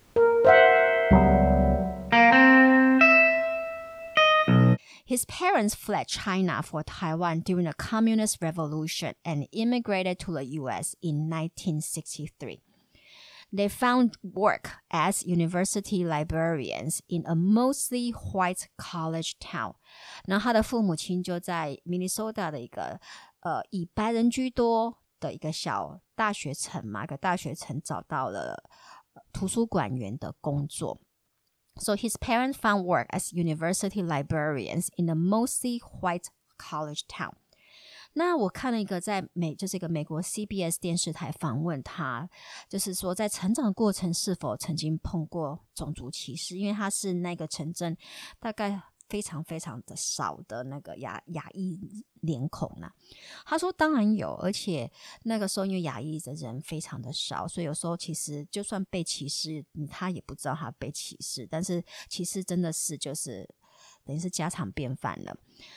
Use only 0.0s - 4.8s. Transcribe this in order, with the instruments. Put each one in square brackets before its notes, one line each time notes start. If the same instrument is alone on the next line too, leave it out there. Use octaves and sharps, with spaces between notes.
[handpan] A#4
C5 E5 F#5
[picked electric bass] C#2 F#3 B3 [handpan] G3
[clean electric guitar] A#3
C4
E5
D#5
B1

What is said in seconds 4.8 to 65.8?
His parents fled China for Taiwan during the Communist Revolution and immigrated to the U.S. in 1963. They found work as university librarians in a mostly white college town. 然后他的父母亲就在明尼苏达的一个呃以白人居多的一个小。大学城嘛，个大学城找到了图书馆员的工作。So his parents found work as university librarians in a mostly white college town. 那我看了一个在美，就是一个美国 CBS 电视台访问他，就是说在成长过程是否曾经碰过种族歧视？因为他是那个城镇大概。非常非常的少的那个亚亚裔脸孔呢、他说当然有，而且那个时候因为亚裔的人非常的少，所以有时候其实就算被歧视，他也不知道他被歧视。但是歧视真的是就是等于是家常便饭了。